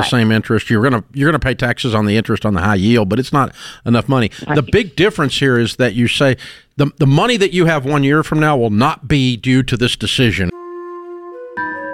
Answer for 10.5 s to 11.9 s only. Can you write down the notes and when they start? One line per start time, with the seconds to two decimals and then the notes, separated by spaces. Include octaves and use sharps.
10.51 F4
11.33 B4
11.57 D#4 B5 G6 A6
11.75 C#5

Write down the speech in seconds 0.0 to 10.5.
the same interest. You're going to you're going to pay taxes on the interest on the high yield, but it's not enough money. The big difference here is that you say the the money that you have one year from now will not be due to this decision.